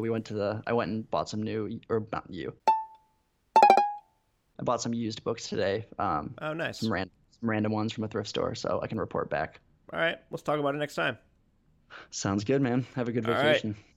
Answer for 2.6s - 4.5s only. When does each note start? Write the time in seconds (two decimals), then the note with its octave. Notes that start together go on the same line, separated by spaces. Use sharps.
2.68 A5
3.56 A5
3.63 G#5
3.70 G5
3.77 G#5